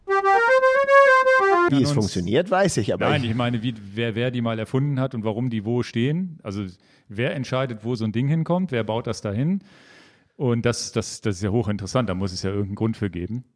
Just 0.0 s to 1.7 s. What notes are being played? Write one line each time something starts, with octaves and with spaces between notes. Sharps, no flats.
G4
G4
A#4
C5
C5
C#5
C#5
C5
C5
G4
F4